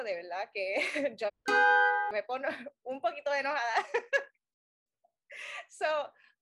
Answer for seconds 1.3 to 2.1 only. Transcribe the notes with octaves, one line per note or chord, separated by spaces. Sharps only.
G#4 B4 G6